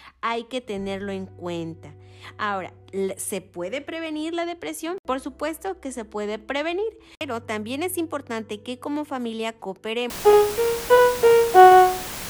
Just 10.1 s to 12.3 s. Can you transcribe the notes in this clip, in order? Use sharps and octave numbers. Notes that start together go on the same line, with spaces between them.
G#4
A#4
B4
A#4
F#4